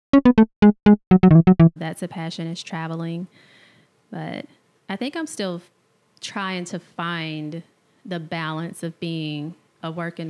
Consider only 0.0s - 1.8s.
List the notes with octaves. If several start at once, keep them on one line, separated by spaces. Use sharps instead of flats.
C#4
B3
A3
G#3
G#3
F#3
F#3
D#3
E3
F#3
E3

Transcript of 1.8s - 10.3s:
that's a passion is traveling. But I think I'm still trying to find the balance of being a working